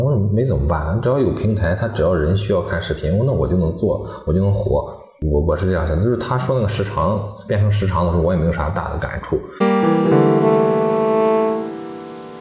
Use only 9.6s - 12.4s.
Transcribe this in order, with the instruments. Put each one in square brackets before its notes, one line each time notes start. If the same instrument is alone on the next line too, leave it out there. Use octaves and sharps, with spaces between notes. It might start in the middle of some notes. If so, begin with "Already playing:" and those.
Already playing: [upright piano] G3 A#3 [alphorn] G4
[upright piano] E3
E3
[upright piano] D3 [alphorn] A3
[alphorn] A3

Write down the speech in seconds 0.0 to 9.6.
我说没怎么办，只要有平台，他只要人需要看视频，那我就能做，我就能火。我我是这样想，就是他说那个时长变成时长的时候，我也没有啥大的感触，